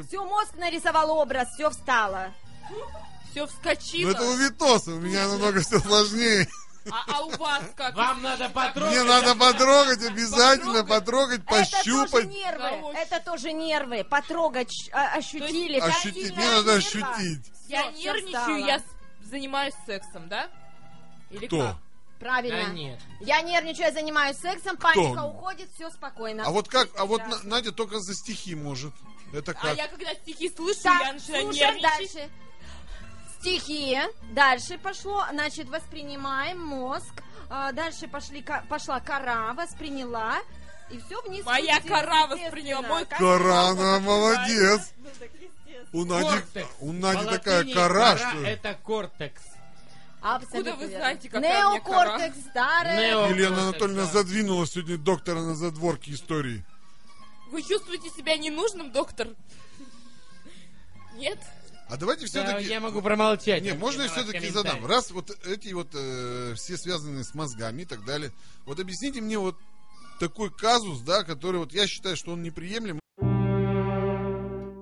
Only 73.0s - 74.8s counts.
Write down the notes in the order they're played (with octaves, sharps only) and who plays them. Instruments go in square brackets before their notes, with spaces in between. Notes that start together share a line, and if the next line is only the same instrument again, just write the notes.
[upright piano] B1 [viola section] G3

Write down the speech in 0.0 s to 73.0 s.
Все, мозг нарисовал образ, все встало. Все Ну, вскочило. это у Витоса, у меня намного все сложнее. А, а у вас как? Вам надо потрогать. Мне надо потрогать, обязательно потрогать, Это тоже пощупать, нервы. Это тоже нервы. Потрогать, а- ощутили. ощутить. Мне надо ощутить. Я нервничаю, я занимаюсь сексом, да? Или Кто? как? Правильно. Да нет. Я нервничаю, я занимаюсь сексом, паника уходит, все спокойно. А вот как, а вот Надя только за стихи может. Это А как? я когда стихи слышу, Так, я начинаю слушаем нервничать. дальше. Стихи. Дальше пошло. Значит, воспринимаем мозг. А, Дальше пошли, пошла кора, восприняла. И все вниз. Моя кора восприняла, мой Кора, она молодец. Ну. У Нади, у Нади такая кора что... Это кортекс. Абсолютно вы верно. знаете, какая? Неокортекс, старая. Нео- Елена Анатольевна да. задвинула сегодня доктора на задворке истории. Вы чувствуете себя ненужным, доктор? Нет? А давайте Да, все-таки... я могу промолчать. Не, можно я все-таки задам? Раз вот эти вот э, все связаны с мозгами и так далее, вот объясните мне вот такой казус, да, который вот я считаю, что он неприемлем,